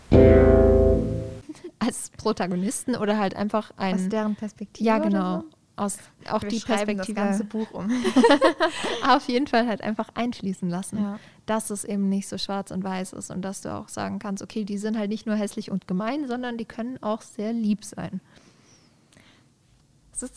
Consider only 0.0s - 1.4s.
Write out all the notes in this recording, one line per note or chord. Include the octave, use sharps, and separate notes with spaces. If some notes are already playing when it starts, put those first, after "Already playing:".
A1 E2 C3